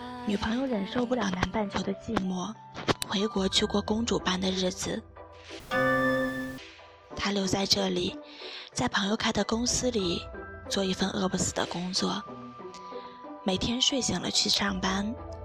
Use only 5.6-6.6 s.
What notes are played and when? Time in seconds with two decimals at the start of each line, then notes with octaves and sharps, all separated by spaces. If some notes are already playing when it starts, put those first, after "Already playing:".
5.71 C3 B3 C5 D5 A6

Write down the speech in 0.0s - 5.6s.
女朋友忍受不了南半球的寂寞，回国去过公主般的日子。